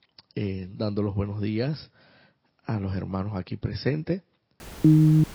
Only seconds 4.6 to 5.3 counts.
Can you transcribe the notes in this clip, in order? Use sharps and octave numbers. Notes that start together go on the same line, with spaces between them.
D#3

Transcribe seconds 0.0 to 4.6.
eh, dando los buenos días a los hermanos aquí presentes,